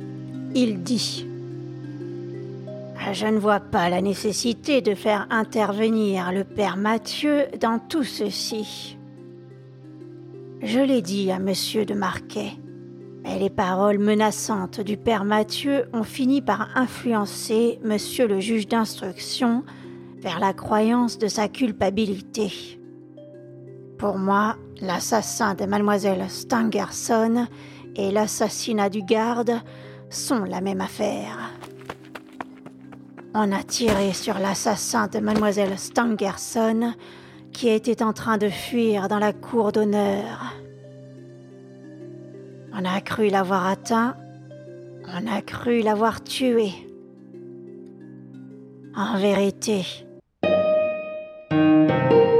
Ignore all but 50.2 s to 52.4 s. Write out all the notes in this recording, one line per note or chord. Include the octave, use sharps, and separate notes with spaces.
D#5
D#3
C3
A#4